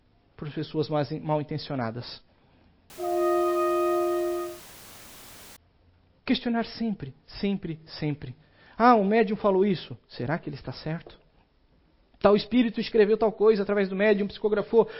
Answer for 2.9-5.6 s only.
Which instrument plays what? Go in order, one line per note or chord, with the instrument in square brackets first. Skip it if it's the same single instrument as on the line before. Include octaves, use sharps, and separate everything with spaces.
[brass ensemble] F4 D#5